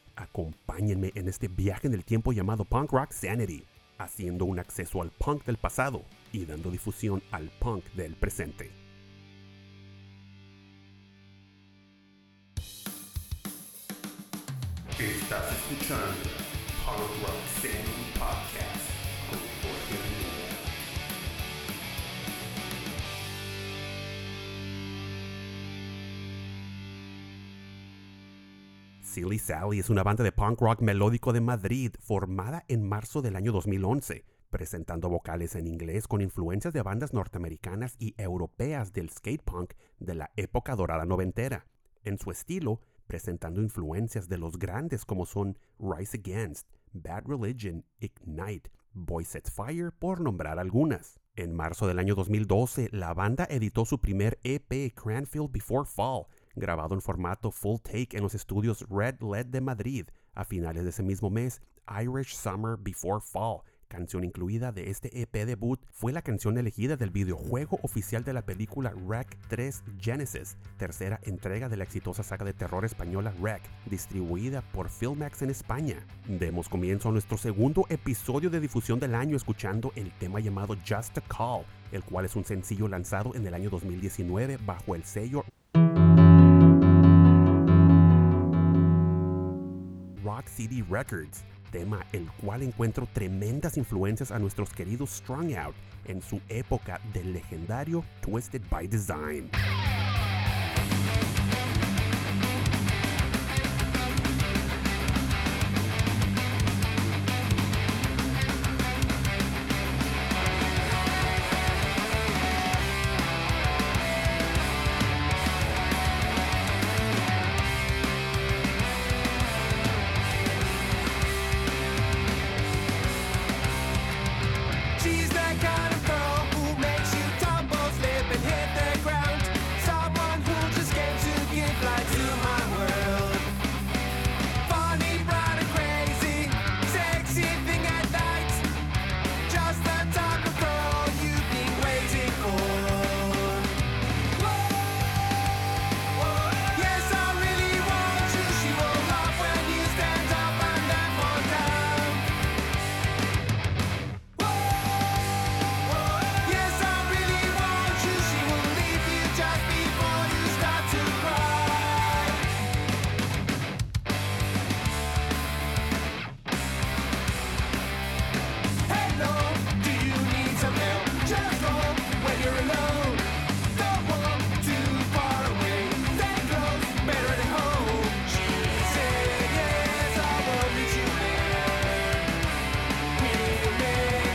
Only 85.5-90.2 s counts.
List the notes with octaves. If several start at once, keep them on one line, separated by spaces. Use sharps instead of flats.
E3
F#2
F#2
B3
E3
F#2
F#2
B3
E3
F#2
F#2
B3
E3
F#2
F#2